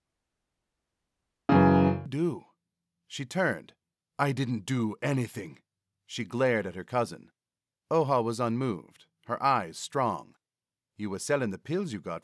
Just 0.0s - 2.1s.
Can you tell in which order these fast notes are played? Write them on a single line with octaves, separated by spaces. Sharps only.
C#3 F#2 E3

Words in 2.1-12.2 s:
do? She turned. I didn't do anything. She glared at her cousin. Oha was unmoved, her eyes strong. You were selling the pills you got